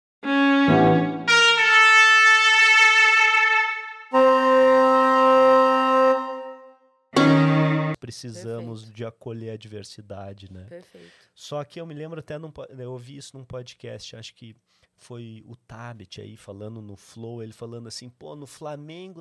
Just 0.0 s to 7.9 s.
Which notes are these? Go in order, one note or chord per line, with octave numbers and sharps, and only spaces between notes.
C#4
A1 E3 B3 D4 G4 F#5
A#4
A4
C4 C5 A#5
D#3 C#4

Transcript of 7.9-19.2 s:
precisamos de acolher a diversidade, né? Perfeito. Só que eu me lembro até, num, eu ouvi isso num podcast, acho que foi o Tabet aí falando no Flow, ele falando assim, pô, no Flamengo,